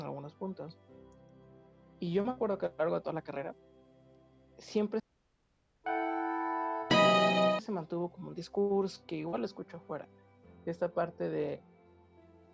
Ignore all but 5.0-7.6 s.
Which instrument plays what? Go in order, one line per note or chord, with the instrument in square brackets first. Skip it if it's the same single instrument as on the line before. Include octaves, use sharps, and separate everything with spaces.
[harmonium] E4 A4 [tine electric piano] F#5 G5
[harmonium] C3 E3 [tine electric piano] F#3 [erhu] D#5 [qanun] B5